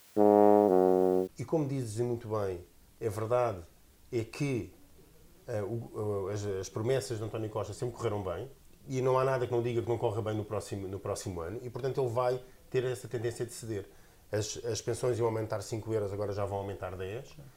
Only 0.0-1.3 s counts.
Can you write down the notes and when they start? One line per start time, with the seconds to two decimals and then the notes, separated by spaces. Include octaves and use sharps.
0.17 G#2
0.68 F#2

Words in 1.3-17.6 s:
E como dizes muito bem, é verdade é que uh, uh, as, as, promessas de António Costa sempre correram bem e não há nada que não diga que não corra bem no próximo, no próximo ano e, portanto, ele vai ter essa tendência de ceder. As, as pensões iam aumentar 5 euros, agora já vão aumentar 10